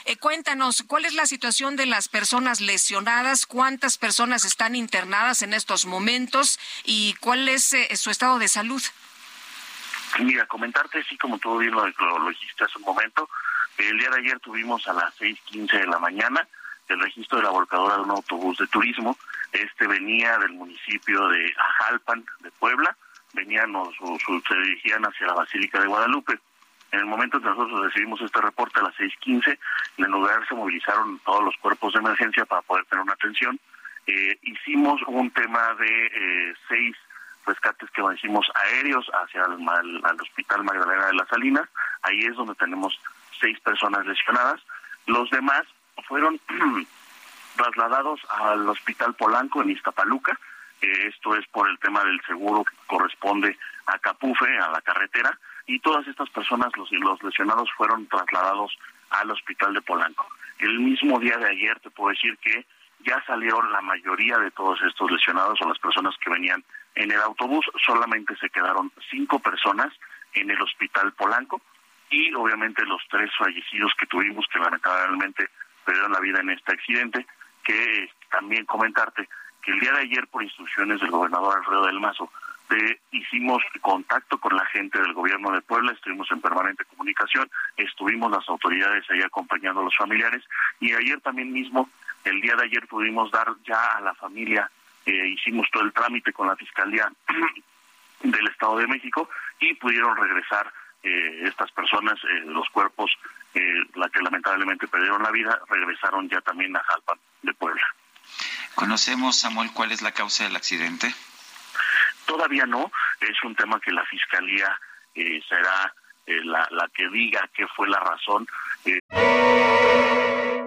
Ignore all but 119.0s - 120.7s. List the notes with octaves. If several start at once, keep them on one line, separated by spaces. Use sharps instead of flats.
B3 A#4 B4 C#5 D5 E5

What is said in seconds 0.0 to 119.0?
Eh, cuéntanos, ¿cuál es la situación de las personas lesionadas? ¿Cuántas personas están internadas en estos momentos? ¿Y cuál es eh, su estado de salud? Mira, comentarte, sí, como tú bien lo, lo, dijiste hace un momento, el día de ayer tuvimos a las 6.15 de la mañana el registro de la volcadora de un autobús de turismo. Este venía del municipio de Ajalpan, de Puebla, venían o se dirigían hacia la Basílica de Guadalupe. En el momento que nosotros recibimos este reporte a las 6.15, en el lugar se movilizaron todos los cuerpos de emergencia para poder tener una atención. Eh, hicimos un tema de eh, seis rescates que hicimos aéreos hacia el, al Hospital Magdalena de las Salinas. Ahí es donde tenemos seis personas lesionadas. Los demás fueron trasladados al Hospital Polanco en Iztapaluca esto es por el tema del seguro que corresponde a Capufe, a la carretera, y todas estas personas, los, los lesionados, fueron trasladados al hospital de Polanco. El mismo día de ayer te puedo decir que ya salieron la mayoría de todos estos lesionados o las personas que venían en el autobús, solamente se quedaron cinco personas en el hospital Polanco y obviamente los tres fallecidos que tuvimos que lamentablemente perdieron la vida en este accidente, que también comentarte que el día de ayer, por instrucciones del gobernador Alfredo del Mazo, hicimos contacto con la gente del gobierno de Puebla, estuvimos en permanente comunicación, estuvimos las autoridades ahí acompañando a los familiares y ayer también mismo, el día de ayer pudimos dar ya a la familia, eh, hicimos todo el trámite con la Fiscalía del Estado de México y pudieron regresar estas personas, los cuerpos, la que lamentablemente perdieron la vida, regresaron ya también a Jalpan de Puebla. ¿Conocemos, Samuel, cuál es la causa del accidente? Todavía no, es un tema que la Fiscalía será la, la, que diga qué fue la razón.